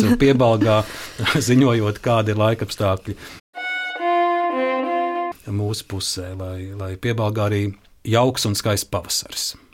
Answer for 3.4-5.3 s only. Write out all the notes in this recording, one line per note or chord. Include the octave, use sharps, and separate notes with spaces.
F#5
F4
C4
F4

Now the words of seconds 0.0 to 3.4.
piebalgā, ziņojot, kādi ir laikapstākļi